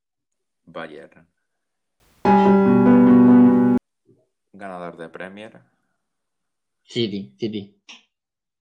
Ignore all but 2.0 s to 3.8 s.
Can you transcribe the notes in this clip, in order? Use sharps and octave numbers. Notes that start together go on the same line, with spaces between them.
G3 G#5
G3
B2
B3
B2
B3
B2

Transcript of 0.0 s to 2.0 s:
Bayern.